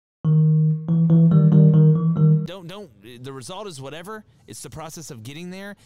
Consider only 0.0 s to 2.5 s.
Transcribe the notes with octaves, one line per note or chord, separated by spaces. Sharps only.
D#3
E3
E3
D#3 G3
D#3 G3
D#3
E3
D#3 G3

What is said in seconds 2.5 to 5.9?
Don't don't. The result is whatever. It's the process of getting there.